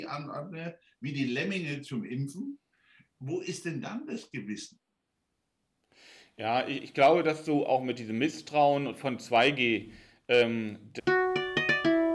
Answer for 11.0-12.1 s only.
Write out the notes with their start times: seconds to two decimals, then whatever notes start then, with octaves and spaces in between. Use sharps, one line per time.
11.07 F#4
11.36 D5
11.57 D#5
11.69 D5
11.85 E4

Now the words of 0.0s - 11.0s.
anordne, wie die Lemminge zum Impfen? Wo ist denn dann das Gewissen? Ja, ich, ich glaube, dass du auch mit diesem Misstrauen von 2G ähm,